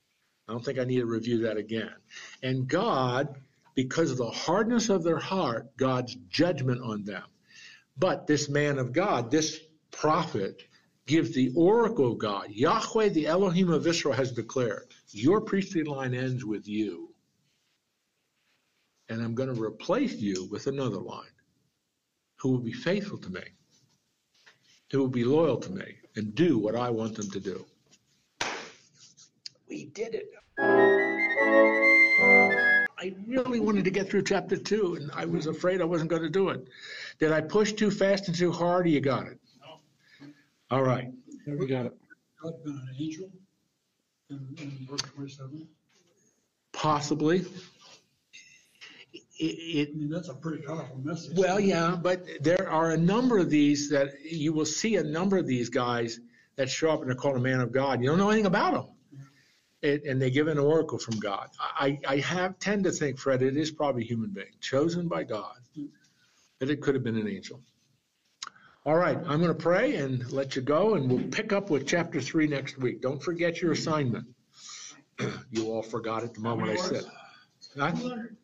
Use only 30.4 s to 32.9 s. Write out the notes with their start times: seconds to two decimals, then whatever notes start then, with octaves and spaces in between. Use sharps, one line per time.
30.57 B2 G#3 C#4 E4 G4 G#6
30.77 A#6
30.98 B6
31.18 C7
31.28 A#6
31.36 A3 C#4 E4 A4 C#5 B6
31.51 A#6
31.63 C7
31.72 B6
31.81 C7
32.17 A2 E3 G3 B3
32.50 A6
32.56 G#6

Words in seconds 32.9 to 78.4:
I really wanted to get through chapter two, and I was afraid I wasn't going to do it. Did I push too fast and too hard, or you got it? No. All right. We got it. God been an angel in, in verse 27? Possibly. It, I mean, that's a pretty powerful message. Well, yeah, but there are a number of these that you will see a number of these guys that show up and they're called a man of God. You don't know anything about them it, and they give an oracle from God. I, I have tend to think, Fred, it is probably a human being chosen by God, but it could have been an angel. All right, I'm going to pray and let you go, and we'll pick up with chapter three next week. Don't forget your assignment. you all forgot it the moment I said. Huh?